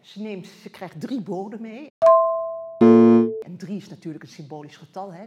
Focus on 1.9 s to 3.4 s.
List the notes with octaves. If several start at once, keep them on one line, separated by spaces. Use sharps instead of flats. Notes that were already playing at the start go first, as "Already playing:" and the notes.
E5 C6
A#2 A4